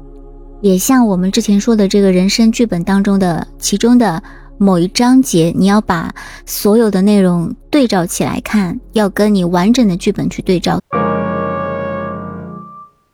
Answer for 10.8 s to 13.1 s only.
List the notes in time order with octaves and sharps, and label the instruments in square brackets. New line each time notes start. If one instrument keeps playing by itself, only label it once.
[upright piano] F#1 A#4 [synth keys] D3 F3 G#3 [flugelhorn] C#5 [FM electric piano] D6